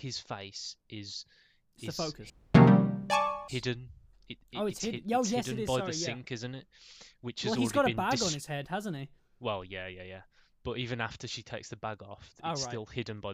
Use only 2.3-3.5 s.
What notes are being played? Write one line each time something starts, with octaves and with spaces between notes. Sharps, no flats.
C3 D#3 F3 F#3 A#3 C#4
G3
D5 G#5 A5 C#6 D6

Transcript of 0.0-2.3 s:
his face is It's is focus.